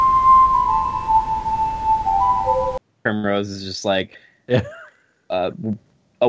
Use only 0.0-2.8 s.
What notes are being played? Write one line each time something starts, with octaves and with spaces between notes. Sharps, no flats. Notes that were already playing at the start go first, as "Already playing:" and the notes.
Already playing: C6
B5
A5
A5
A5
G5
B5
A5
C5
C5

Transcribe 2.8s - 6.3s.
Primrose is just like Yeah. uh, a